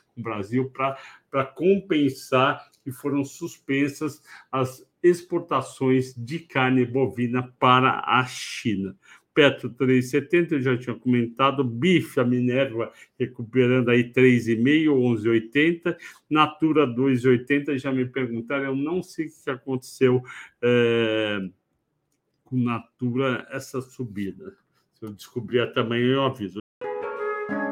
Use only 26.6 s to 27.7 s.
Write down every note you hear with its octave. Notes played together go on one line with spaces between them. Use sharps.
G#4 B4
A4 A#4 C#5
G#4
G#3 C#4 D4 G#6